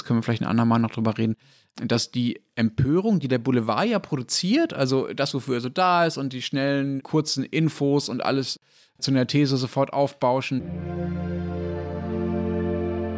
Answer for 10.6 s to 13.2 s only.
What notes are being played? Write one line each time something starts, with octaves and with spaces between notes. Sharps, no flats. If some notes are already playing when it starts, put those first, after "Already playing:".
Already playing: F2 D3 F3
C5 F5
A4 D5
F2 F3 A3 F4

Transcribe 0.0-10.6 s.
können wir vielleicht ein andermal noch drüber reden, dass die Empörung, die der Boulevard ja produziert, also das, wofür er so da ist und die schnellen, kurzen Infos und alles zu einer These sofort aufbauschen,